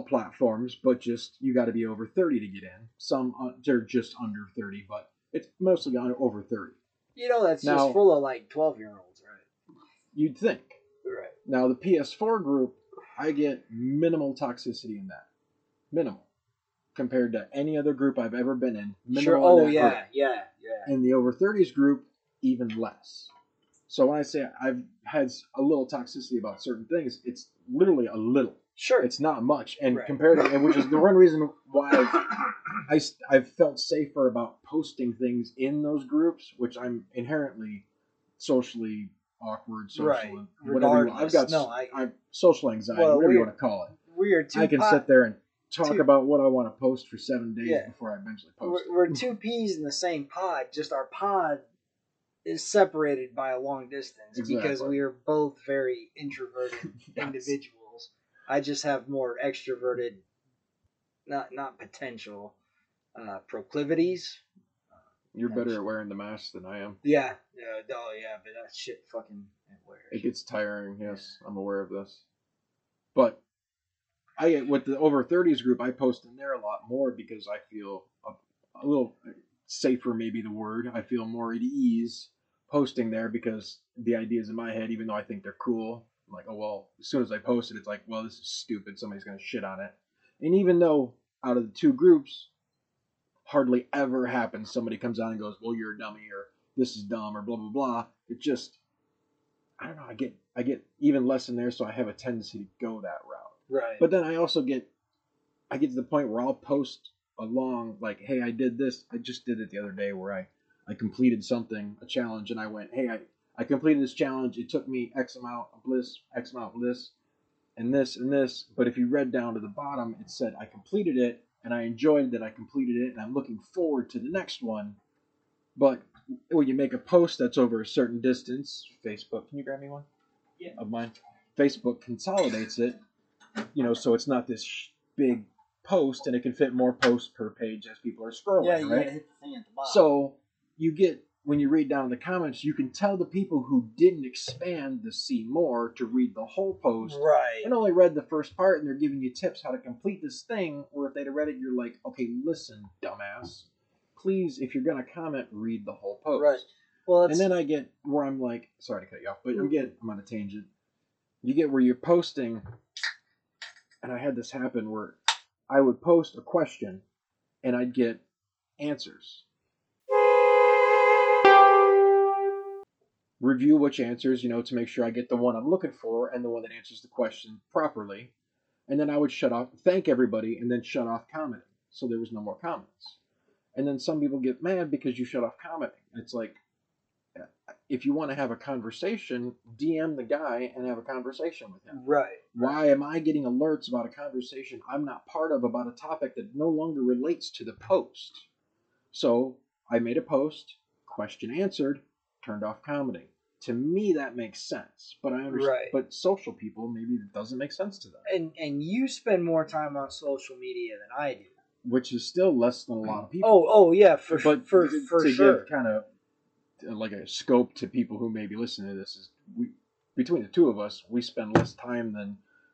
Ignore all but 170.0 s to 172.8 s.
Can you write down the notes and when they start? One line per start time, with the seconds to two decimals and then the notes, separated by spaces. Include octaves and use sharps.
170.10 G#4 B4 C5
171.45 G4